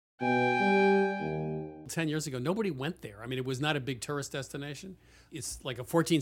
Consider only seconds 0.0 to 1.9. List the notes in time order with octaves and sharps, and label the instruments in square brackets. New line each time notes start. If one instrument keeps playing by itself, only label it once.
[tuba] B2 [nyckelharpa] G5 G#5
[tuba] G3
D#2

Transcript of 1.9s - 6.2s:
10 years ago, nobody went there. I mean, it was not a big tourist destination. It's like a 14th